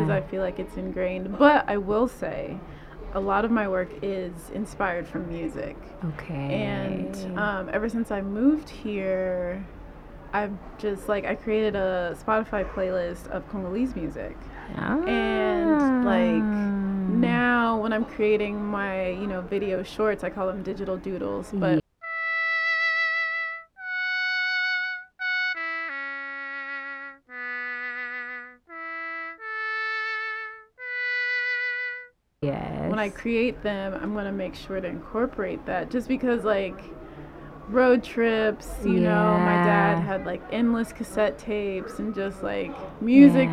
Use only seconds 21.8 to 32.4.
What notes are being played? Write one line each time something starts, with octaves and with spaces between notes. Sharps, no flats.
E5
F#5
F#5
E4
C#4
B3
E4
A4
B4